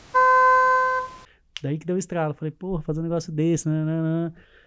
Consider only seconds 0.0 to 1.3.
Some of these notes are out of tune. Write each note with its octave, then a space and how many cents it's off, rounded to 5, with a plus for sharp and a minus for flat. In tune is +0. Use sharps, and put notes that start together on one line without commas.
C5 -35